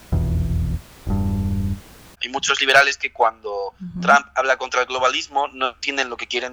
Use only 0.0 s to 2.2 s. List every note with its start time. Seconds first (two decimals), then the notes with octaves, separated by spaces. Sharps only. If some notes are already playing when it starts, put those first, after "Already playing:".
0.12 F1 B1 E2
1.07 E1 G2